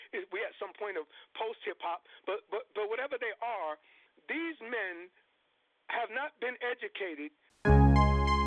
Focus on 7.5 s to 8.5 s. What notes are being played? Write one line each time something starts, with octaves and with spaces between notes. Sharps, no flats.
C#2 C#3 G#3 G#5
C6
C6